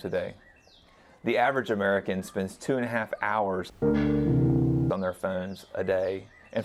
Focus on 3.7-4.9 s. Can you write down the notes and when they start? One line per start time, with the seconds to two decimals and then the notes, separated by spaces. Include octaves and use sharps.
3.82 D2 A#4
4.25 C3 E3